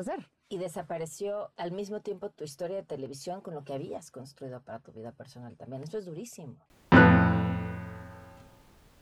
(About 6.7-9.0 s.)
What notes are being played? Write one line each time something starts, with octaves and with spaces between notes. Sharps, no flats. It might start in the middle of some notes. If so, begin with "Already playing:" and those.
F2 A2 B4 F#6